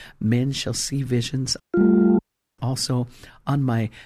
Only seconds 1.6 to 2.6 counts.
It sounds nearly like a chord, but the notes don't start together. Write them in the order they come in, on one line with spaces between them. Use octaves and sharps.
F4 G3 A3